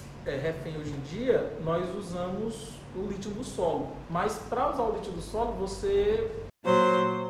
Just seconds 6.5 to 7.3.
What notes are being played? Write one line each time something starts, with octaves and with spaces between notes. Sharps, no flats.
A#2 F#3 C5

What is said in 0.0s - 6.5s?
é refém hoje em dia, nós usamos o lítio do solo. Mas para usar o lítio do solo, você